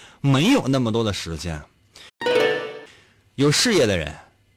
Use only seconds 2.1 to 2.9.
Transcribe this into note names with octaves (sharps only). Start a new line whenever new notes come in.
A4 B4 D5 D#5 A#5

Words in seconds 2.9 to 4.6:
有事业的人，